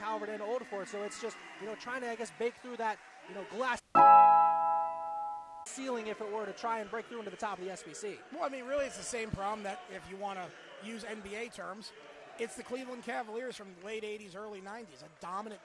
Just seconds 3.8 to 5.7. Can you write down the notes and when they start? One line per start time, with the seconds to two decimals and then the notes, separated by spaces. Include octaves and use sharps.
3.95 E5 G#5 B5